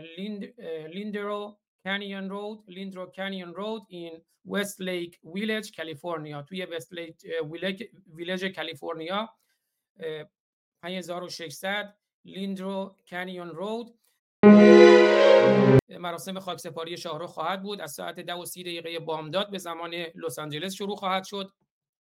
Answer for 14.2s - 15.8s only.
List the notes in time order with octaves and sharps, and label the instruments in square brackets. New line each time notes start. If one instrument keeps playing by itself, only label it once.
[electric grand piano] G#3 [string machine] F4 B4 B5
[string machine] A#4 C5 C#5
C3 G3